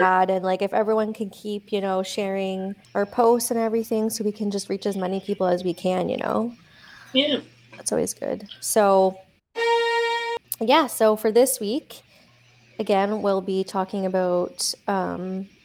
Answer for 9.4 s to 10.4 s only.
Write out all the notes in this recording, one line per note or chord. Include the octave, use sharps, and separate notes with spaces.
A#4